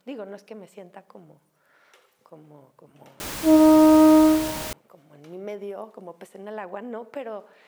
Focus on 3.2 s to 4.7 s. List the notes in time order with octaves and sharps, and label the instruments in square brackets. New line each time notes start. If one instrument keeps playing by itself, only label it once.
[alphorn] D#4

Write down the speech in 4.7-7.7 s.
como en mi medio, como pez en el agua, no, pero,